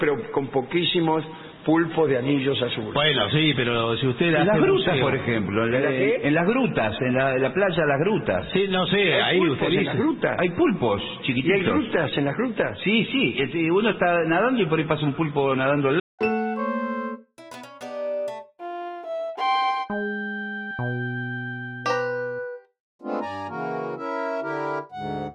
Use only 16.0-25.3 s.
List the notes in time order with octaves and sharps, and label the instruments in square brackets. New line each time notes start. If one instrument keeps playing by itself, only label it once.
[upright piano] A3 E7 [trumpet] F#5
[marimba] A#3 C#5 C#6 [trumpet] C5
[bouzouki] E4
B3 E4 B4
C#4
B3 D4 D#4 G4
A3
[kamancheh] F4
E5
G5 C6
[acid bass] G#3 [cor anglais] G5
[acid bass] B2
[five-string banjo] G4 C5 A#5 [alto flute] B4
[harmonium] G#3 A3 B3 C4 D4 F4
G2 D5 G#5 A#5
C#3 E3 A#3 F#4 A#4
C#4 E4 A#4 E5
D3 E4 G4 A#4
D2 G#2 F#5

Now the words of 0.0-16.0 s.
pero con poquísimos pulpos de anillos azules. Bueno, sí, pero si usted En las grutas, por ejemplo. En, la- las grutas, en la, en la playa las grutas. Sí, no sé, ¿Hay ahí pulpos usted en dice. las grutas? Hay pulpos ¿Y hay chiquititos. grutas en las grutas? Sí, sí. uno está nadando y por ahí pasa un pulpo nadando al